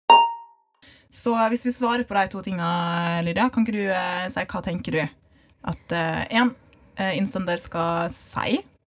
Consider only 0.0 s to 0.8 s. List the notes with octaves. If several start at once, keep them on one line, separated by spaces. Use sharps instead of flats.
A#5